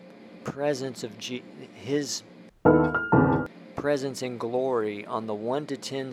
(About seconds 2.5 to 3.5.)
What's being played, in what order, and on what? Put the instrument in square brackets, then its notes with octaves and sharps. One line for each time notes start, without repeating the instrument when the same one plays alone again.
[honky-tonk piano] D#2 B3 D#4 E4 A4 F6
F6
G#1 E2 C#3 A5